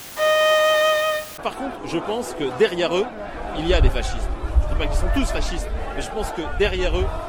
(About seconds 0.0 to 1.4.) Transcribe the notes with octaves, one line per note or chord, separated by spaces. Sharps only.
D#5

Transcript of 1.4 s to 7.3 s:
Par contre, je pense que derrière eux, il y a des fascistes. Je dis pas qu'ils sont tous fascistes, mais je pense que derrière eux,